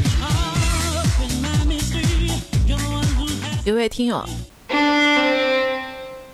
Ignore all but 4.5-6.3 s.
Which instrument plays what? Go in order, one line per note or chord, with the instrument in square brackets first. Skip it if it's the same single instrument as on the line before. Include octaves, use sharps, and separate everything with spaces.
[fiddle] D4
C4